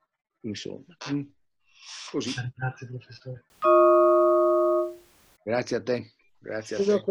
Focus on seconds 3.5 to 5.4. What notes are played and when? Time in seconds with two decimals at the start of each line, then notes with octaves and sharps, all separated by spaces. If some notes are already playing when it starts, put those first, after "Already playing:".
3.62 F4 D#5 C#6 D#6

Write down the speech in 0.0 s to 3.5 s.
insomma, mm. così. Grazie professore.